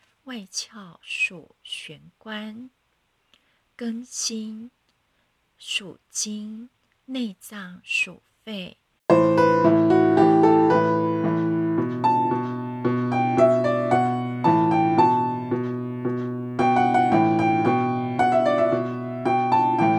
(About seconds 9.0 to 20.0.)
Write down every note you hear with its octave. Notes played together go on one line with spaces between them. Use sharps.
A2 E3 C5
B4
A2 E3 E4
F#4
A2 E3 G4
A4
A2 E3 B4
A2 E3
B2
A5
B2
B2
G5
B2 E5
D5
B2 F#5
A2 E3 A5
G5
B2 A5
B2
B2
B2 G5
F#5
F#5
A2 E3 G5
G5
B2 G5
B2 F#5
E5
D5
E5
B2
B2 G5
A5
A2 E3 G5